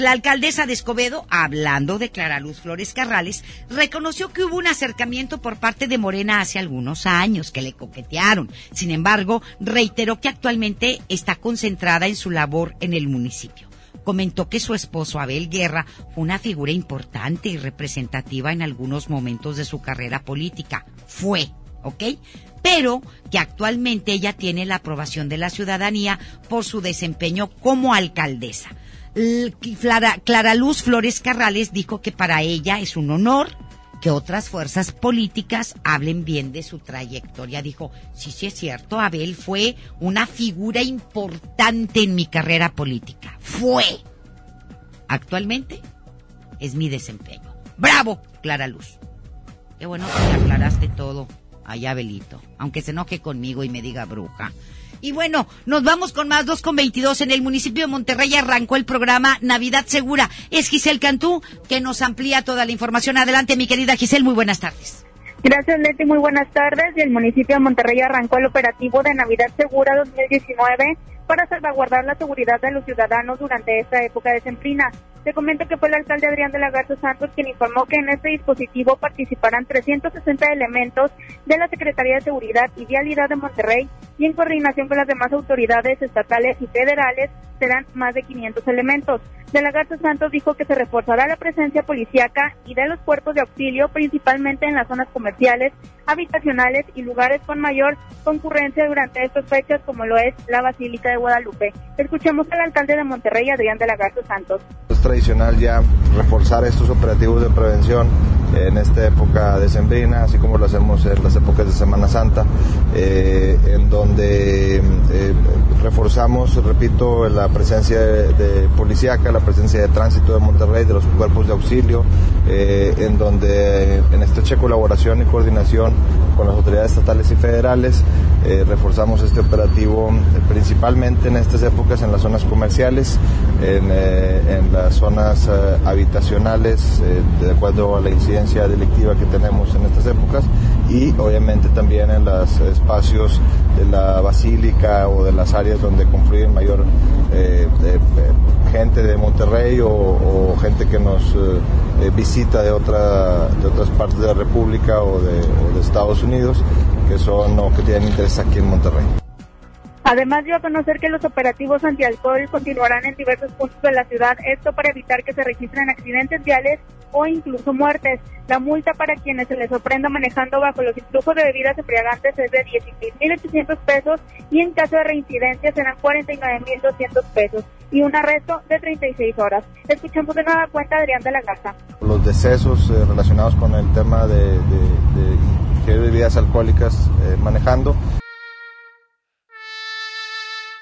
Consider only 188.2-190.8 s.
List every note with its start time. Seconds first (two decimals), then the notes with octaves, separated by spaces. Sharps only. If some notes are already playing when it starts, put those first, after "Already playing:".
Already playing: A#4
189.52 A4